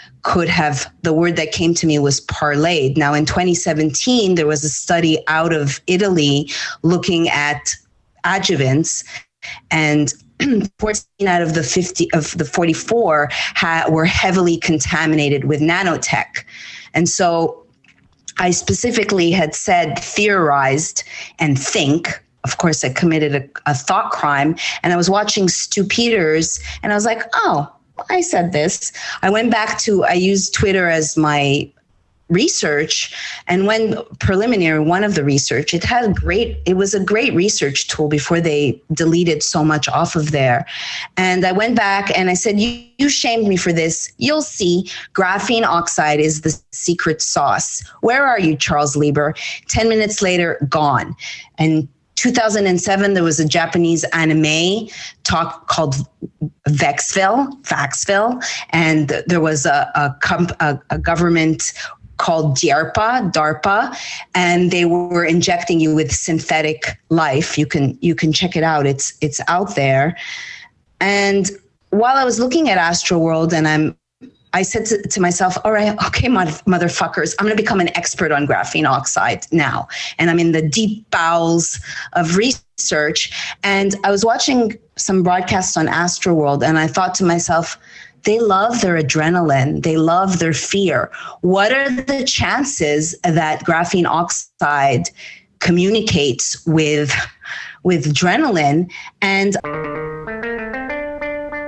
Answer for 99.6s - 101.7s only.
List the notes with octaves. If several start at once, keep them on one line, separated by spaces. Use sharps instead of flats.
D3
D#3
D3
D#3
A3
A#3
A3
C4
D4
D4
D4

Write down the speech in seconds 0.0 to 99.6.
could have the word that came to me was parlayed. Now, in 2017, there was a study out of Italy looking at adjuvants, and 14 out of the 50 of the 44 ha- were heavily contaminated with nanotech. And so I specifically had said, theorized, and think. Of course, I committed a, a thought crime. And I was watching Stu Peters, and I was like, oh, I said this. I went back to, I used Twitter as my research and when preliminary one of the research it had great it was a great research tool before they deleted so much off of there. And i went back and i said you, you shamed me for this. You'll see. Graphene oxide is the secret sauce. Where are you charles lieber? 10 minutes later gone. And 2007 there was a japanese anime talk called vexville vaxville and there was a, a, comp, a, a government called DARPA, DARPA, and they were injecting you with synthetic life. You can you can check it out. It's it's out there. And while I was looking at Astroworld, and I'm I said to, to myself, all right, okay, mother, motherfuckers, I'm going to become an expert on graphene oxide now. And I'm in the deep bowels of research. And I was watching some broadcasts on Astroworld, and I thought to myself, they love their adrenaline, they love their fear. What are the chances that graphene oxide communicates with with adrenaline? And